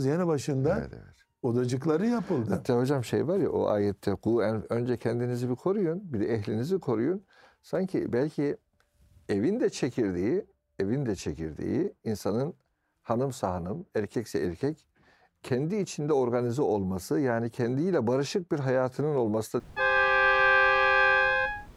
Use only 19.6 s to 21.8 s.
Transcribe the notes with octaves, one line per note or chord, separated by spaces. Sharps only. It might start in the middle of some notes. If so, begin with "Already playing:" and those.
G4 C5 G#5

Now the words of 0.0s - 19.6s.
yanı başında Evet, evet. odacıkları yapıldı. Hatta hocam şey var ya o ayette ku en- önce kendinizi bir koruyun, bir de ehlinizi koruyun. Sanki belki evin de çekirdeği, evin de çekirdeği insanın hanımsa hanım, erkekse erkek kendi içinde organize olması yani kendiyle barışık bir hayatının olması